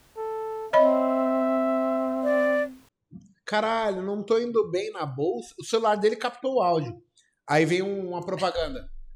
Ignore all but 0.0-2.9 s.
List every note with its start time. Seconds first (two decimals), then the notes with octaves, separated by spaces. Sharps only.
0.17 A4
0.73 C4 C#5 D#5 E5 B5
2.23 D5